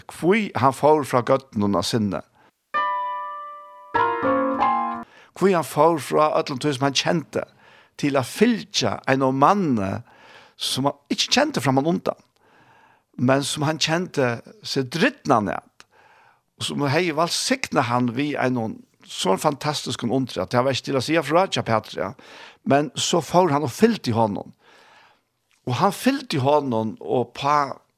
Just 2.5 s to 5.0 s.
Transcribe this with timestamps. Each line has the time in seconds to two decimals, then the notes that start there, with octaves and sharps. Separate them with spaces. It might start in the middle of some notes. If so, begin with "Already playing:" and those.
2.74 D5 B5
3.94 E4 F4 A#4 A#5 B5
4.22 A#3 C#4 C5 C#6
4.59 G5 G#5 C6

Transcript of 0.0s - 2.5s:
hvor han får fra gøttene av sinne,